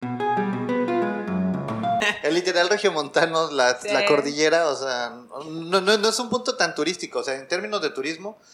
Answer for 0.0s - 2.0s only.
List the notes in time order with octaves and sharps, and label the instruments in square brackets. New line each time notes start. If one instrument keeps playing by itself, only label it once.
[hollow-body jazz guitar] B2
G#4
G3
B2
B3
F4
G#3
F#2
C#2
A2
F5